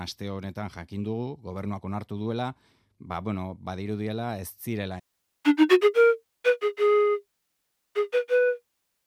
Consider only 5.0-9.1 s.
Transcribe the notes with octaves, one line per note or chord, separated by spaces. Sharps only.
D4
D#4
F#4
G#4
A#4
B4
G#4
G#4
G#4
B4
B4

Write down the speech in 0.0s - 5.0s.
aste honetan jakin dugu, gobernuak onartu duela, ba, bueno, badiru diela ez zirela